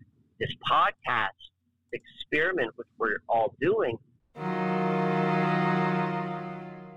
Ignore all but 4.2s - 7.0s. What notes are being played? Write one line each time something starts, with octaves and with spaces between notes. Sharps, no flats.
D#3 F#3 F4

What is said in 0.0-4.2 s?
this podcast experiment, which we're all doing,